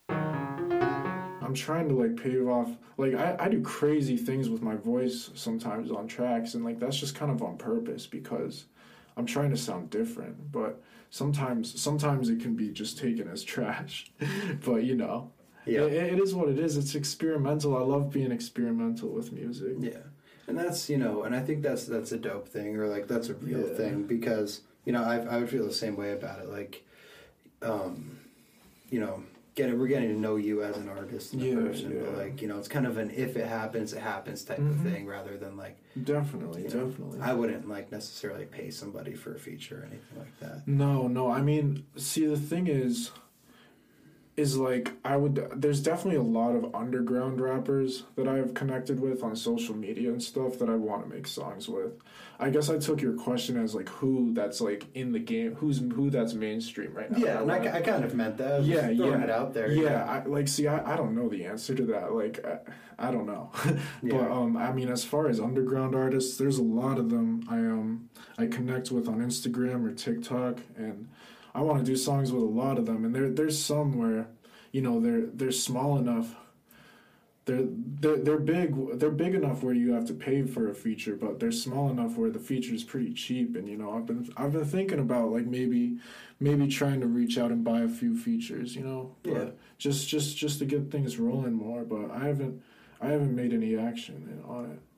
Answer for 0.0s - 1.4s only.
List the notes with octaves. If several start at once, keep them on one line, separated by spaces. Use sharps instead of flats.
D#3 F#3
C#3
F3
F4
C#3 F#4
F#3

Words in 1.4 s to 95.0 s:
I'm trying to like pave off. Like I, I do crazy things with my voice sometimes on tracks, and like that's just kind of on purpose because I'm trying to sound different. But sometimes, sometimes it can be just taken as trash. but you know, Yeah. it, it is what it is. It's experimental. I love being experimental with music. Yeah, and that's you know, and I think that's that's a dope thing, or like that's a real Yeah. thing because you know I I would feel the same way about it. Like, um, you know, getting we're getting to know you as an artist and a Yeah, person, but like you know, it's kind of an if it happens, it happens type of Mhm. thing, rather than like Definitely, you know, definitely. I wouldn't like necessarily pay somebody for a feature or anything like that. No, no. I mean, see, the thing is, is like I would. There's definitely a lot of underground rappers that I have connected with on social media and stuff that I want to make songs with. I guess I took your question as like who that's like in the game, who's who that's mainstream right now. Yeah, and I, I kind of meant that. Yeah, throwing yeah, it out there. Yeah, I, like see, I, I don't know the answer to that. Like, I, I don't know. Yeah. But um, I mean, as far as underground artists, there's a lot of them. I um, I connect with on Instagram or TikTok, and I want to do songs with a lot of them. And there, there's some where, you know, they're they're small enough. They're, they're they're big they're big enough where you have to pay for a feature, but they're small enough where the feature is pretty cheap. And you know, I've been I've been thinking about like maybe maybe trying to reach out and buy a few features. You know, but Yeah. just just just to get things rolling more. But I haven't I haven't made any action on it.